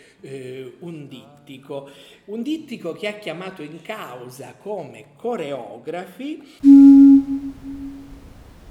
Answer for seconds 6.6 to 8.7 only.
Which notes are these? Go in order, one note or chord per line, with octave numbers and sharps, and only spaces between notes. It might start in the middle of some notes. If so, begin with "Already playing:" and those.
C#4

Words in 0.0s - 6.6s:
uh, un dittico, un dittico che ha chiamato in causa come coreografi